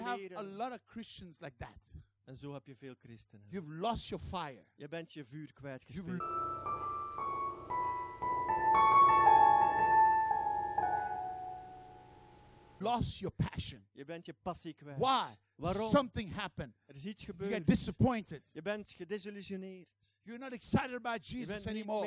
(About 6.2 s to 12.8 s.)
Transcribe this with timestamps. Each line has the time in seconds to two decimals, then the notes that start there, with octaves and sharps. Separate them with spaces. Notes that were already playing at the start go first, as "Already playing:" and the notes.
Already playing: D6 E6
6.66 D6
7.18 C#6
7.70 B5
8.22 B5
8.49 A5
8.75 C#6
8.92 C#6
9.09 A5
9.26 G#5
9.61 A5
9.79 A5
10.31 G#5
10.78 G#5
10.83 F#5